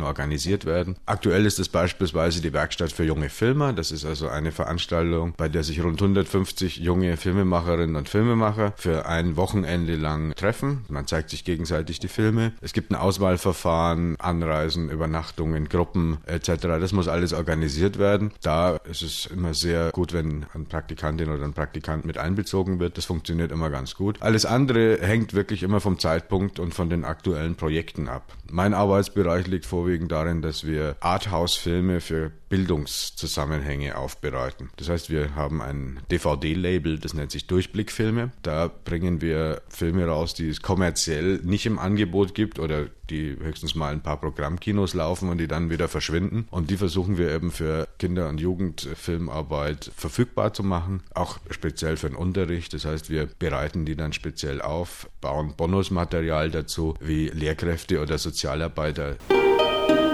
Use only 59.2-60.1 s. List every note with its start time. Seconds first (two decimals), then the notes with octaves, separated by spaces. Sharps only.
59.30 G4 A#4
59.59 D#5
59.89 D#4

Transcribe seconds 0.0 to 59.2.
organisiert werden. Aktuell ist es beispielsweise die Werkstatt für junge Filmer. Das ist also eine Veranstaltung, bei der sich rund 150 junge Filmemacherinnen und Filmemacher für ein Wochenende lang treffen. Man zeigt sich gegenseitig die Filme. Es gibt ein Auswahlverfahren, Anreisen, Übernachtungen, Gruppen etc. Das muss alles organisiert werden. Da ist es immer sehr gut, wenn ein Praktikantin oder ein Praktikant mit einbezogen wird. Das funktioniert immer ganz gut. Alles andere hängt wirklich immer vom Zeitpunkt und von den aktuellen Projekten ab. Mein Arbeitsbereich liegt vorwiegend darin, dass wir Arthouse-Filme für Bildungszusammenhänge aufbereiten. Das heißt, wir haben ein DVD-Label, das nennt sich Durchblickfilme. Da bringen wir Filme raus, die es kommerziell nicht im Angebot gibt oder die höchstens mal ein paar Programmkinos laufen und die dann wieder verschwinden. Und die versuchen wir eben für Kinder- und Jugendfilmarbeit verfügbar zu machen, auch speziell für den Unterricht. Das heißt, wir bereiten die dann speziell auf, bauen Bonusmaterial dazu, wie Lehrkräfte oder Sozialarbeiter